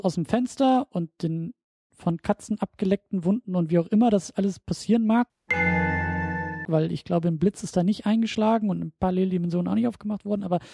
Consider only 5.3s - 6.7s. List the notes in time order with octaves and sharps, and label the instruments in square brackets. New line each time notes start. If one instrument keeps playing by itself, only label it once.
[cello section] F2 D#3 [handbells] B4 G#5 [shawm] A5 [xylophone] C7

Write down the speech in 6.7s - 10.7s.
weil ich glaube, ein Blitz ist da nicht eingeschlagen und ein Paralleldimension auch nicht aufgemacht worden, aber